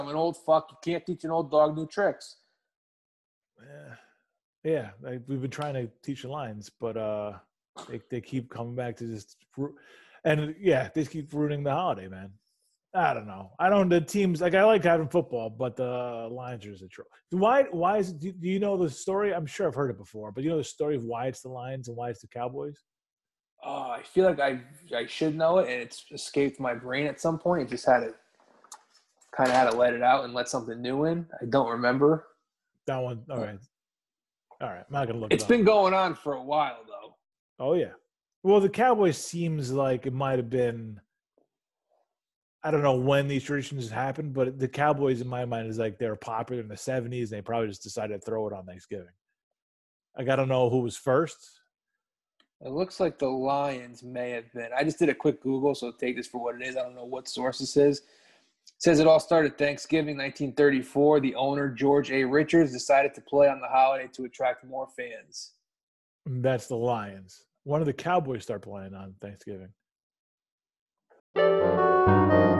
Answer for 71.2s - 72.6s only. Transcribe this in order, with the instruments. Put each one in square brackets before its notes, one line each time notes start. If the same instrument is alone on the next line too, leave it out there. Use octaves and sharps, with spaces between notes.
[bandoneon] F3 [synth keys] G4 A4 D5
[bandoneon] F#2 F3
F#4
[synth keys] G2 G3 D#4
[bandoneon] F#2 F3 D#5